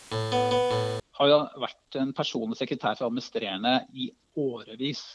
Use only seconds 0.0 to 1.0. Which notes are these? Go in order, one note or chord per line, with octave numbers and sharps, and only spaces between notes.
A2
B3
B3
A2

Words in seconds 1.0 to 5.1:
har jo vært en personlig sekretær for administrerende i årevis.